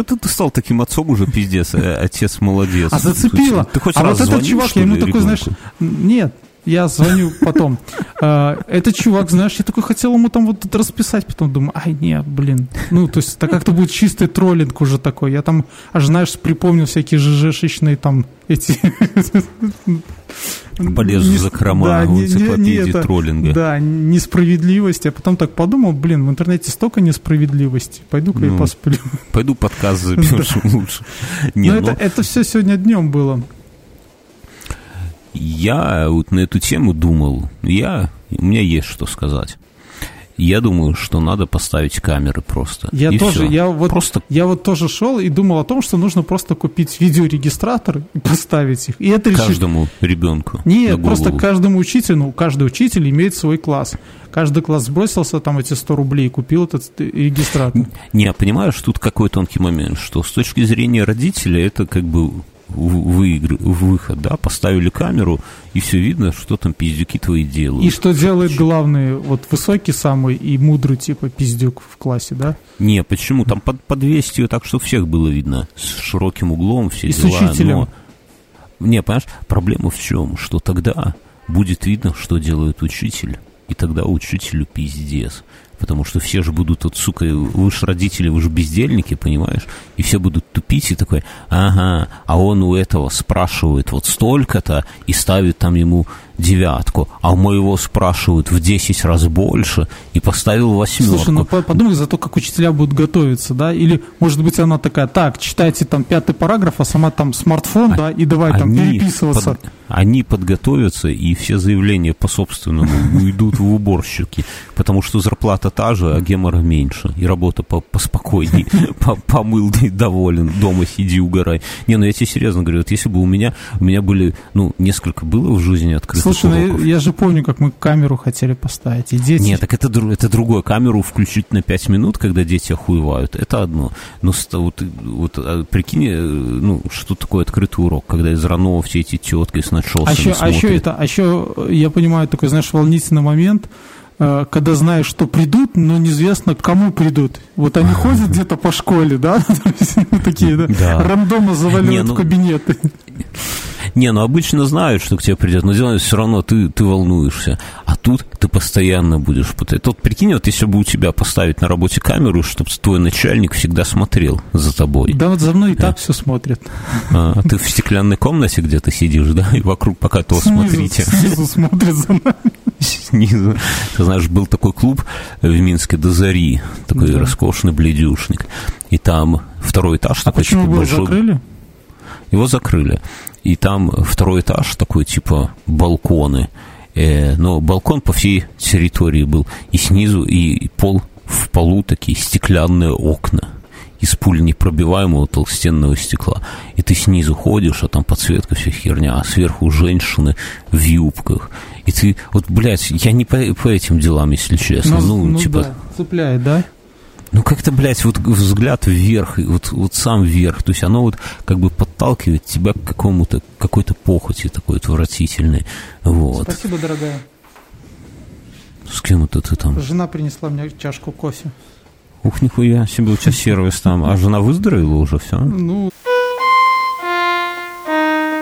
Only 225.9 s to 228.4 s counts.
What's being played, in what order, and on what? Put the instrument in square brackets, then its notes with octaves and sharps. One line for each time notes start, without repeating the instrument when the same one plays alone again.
[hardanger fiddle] B4
C6
F4
D#4